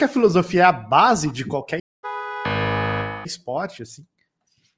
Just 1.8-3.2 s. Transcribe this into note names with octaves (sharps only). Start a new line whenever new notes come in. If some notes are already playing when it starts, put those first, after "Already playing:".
G#4 B4
G#1